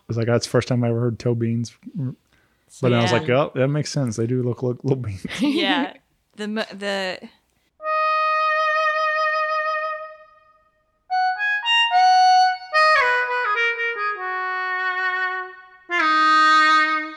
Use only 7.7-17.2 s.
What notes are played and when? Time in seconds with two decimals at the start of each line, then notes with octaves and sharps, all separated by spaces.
7.83 D#5
11.11 F#5
11.38 G#5
11.65 A#5
11.93 F#5
12.74 D#5
12.96 C#5
13.01 B4
13.29 B4
13.45 G#4
13.56 A#4
13.77 A#4
13.97 G#4
14.17 F#4
15.91 F4
16.02 D#4